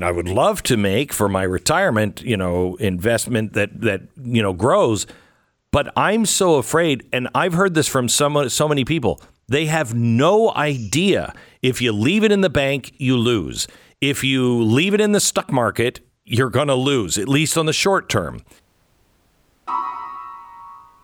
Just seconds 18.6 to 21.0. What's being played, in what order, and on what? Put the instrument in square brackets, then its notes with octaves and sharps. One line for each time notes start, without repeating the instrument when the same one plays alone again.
[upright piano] A#5 B5 C#6 D#6 E6